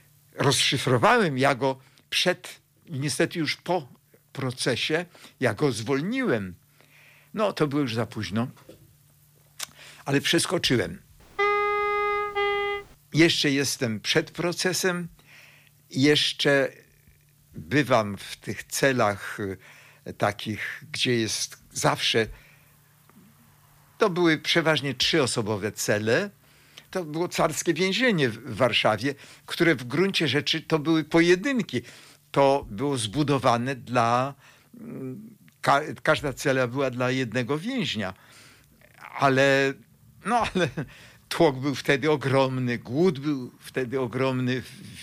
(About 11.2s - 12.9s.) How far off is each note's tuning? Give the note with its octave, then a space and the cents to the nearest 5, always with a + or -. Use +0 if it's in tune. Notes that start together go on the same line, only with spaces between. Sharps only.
G#4 -15
G#4 -40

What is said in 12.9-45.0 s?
Jeszcze jestem przed procesem, jeszcze bywam w tych celach e, takich, gdzie jest zawsze. To były przeważnie trzyosobowe cele. To było carskie więzienie w Warszawie, które w gruncie rzeczy to były pojedynki. To było zbudowane dla ka każda cela była dla jednego więźnia. Ale, no ale tłok był wtedy ogromny, głód był wtedy ogromny.